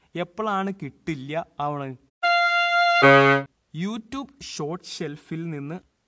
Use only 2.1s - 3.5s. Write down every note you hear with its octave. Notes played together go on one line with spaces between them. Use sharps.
F5
C#3